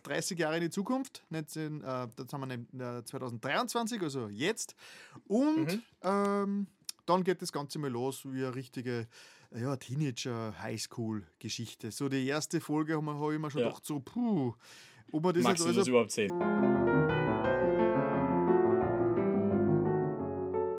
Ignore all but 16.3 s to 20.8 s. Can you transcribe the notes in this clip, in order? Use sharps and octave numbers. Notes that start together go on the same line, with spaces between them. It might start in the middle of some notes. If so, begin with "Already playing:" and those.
Already playing: F3
G#3 F4
C3
F4
E2
A#4
D#3
B1 B4
A2
B1 C5
F3
A3
C#3
F2
F3
A3 F#4
A2
F#4
A#1 F4
E3
G3 E4
G#2
G#1 F4
D#3
A3 F#4
C#3
F#2 G#4
F#3
F#3 A4